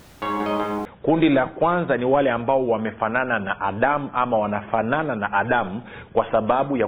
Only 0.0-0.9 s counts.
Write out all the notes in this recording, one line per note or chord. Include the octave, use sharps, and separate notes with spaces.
G#2 C#5
G#2
D#5
G#2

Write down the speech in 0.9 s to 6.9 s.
Kundi la kwanza ni wale ambao wamefanana na adamu ama wanafanana na adamu kwa sababu ya